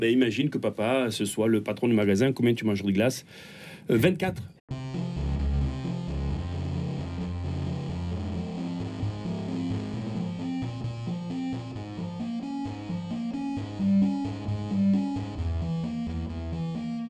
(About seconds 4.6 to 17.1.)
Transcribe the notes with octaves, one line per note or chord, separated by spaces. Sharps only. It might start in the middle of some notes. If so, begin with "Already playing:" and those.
C3
F3
C#2
C#2
C3
F3
C#2
F2
C#3
F3
F2
F2
C#3
F3
F2
G#2
F3
C4
G#2
G#2
F3
C4
G#2
A#2
F3
C4
A#2
A#2
F3
C4
A#2
G#2
F3
A#3
C#4
G#2
F3
A#3
C#4
G#2
G3
C#4
G#2
G#2
G3
C#4
G#2
E2
E3
A#3
E2
E2
E3
A#3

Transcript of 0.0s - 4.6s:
Ben, imagine que papa, ce soit le patron du magasin, combien tu manges de glace? Euh, 24.